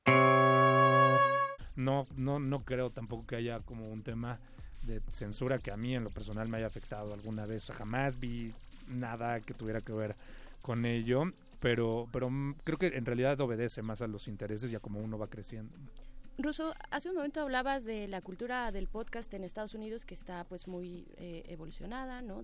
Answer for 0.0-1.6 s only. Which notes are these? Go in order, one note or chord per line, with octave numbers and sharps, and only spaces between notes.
C3 C#5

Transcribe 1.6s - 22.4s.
No, no, no creo tampoco que haya como un tema de censura que a mí en lo personal me haya afectado alguna vez. O sea, jamás vi nada que tuviera que ver con ello, pero, pero mm, creo que en realidad obedece más a los intereses y a cómo uno va creciendo. Ruso, hace un momento hablabas de la cultura del podcast en Estados Unidos que está pues muy eh, evolucionada, ¿no?